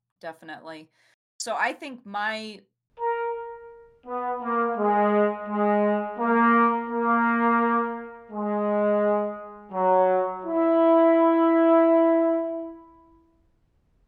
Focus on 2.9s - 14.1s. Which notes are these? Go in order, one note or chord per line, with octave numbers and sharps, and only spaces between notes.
A#4
B3
A#3
G#3
G#3
A#3
A#3
G#3
F#3
E4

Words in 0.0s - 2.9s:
definitely so i think my